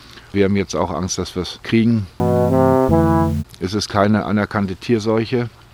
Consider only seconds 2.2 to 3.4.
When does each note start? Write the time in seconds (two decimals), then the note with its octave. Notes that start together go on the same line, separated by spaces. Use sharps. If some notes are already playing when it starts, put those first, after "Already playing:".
Already playing: G2 B2 E3 A3 C4
2.48 C3
2.88 F2 D3 E3 A3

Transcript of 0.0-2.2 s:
Wir haben jetzt auch Angst, dass wir es kriegen.